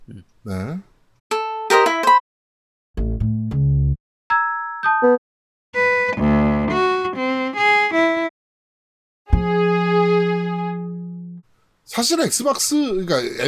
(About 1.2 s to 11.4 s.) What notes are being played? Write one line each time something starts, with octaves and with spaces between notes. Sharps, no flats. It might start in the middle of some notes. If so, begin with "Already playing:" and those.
A4
G4 A#4 C5 D#5
E4 E5
C5 B5
A1
A2
C#2
A#5 E6 G#6
A5 D#6 G6
B3
B4
D2
F#4
C4
G#4
E4
F3 G#4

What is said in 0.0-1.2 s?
네.